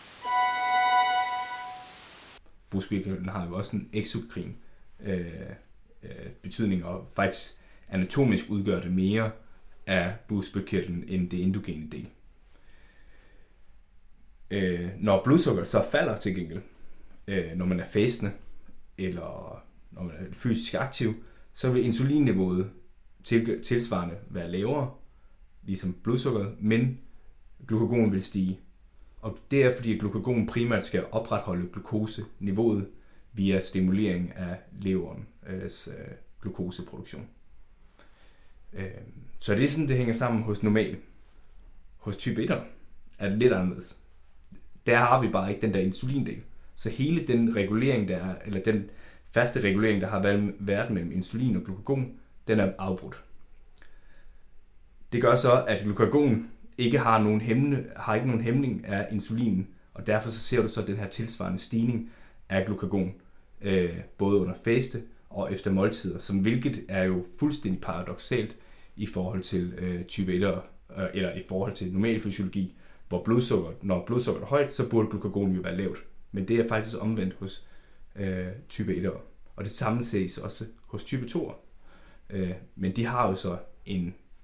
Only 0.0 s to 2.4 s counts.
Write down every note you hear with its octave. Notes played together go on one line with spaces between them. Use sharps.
F#5 B5